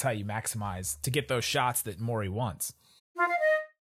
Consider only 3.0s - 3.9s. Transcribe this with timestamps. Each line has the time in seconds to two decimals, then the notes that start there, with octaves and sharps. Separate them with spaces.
3.16 F4
3.28 F5
3.39 D#5